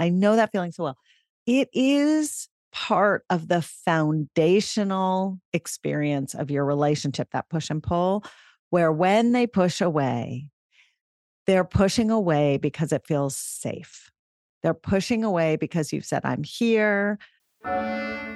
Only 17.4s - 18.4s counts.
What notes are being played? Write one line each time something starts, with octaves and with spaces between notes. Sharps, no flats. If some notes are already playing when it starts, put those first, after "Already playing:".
A3 C#4 D4 C#5 F#5 E6